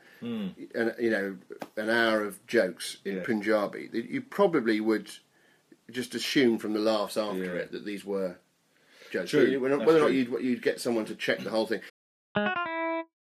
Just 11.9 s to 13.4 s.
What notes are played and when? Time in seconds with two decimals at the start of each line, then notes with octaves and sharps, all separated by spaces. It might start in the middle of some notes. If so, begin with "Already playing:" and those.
12.36 G#3
12.46 F#4
12.56 F4
12.66 E4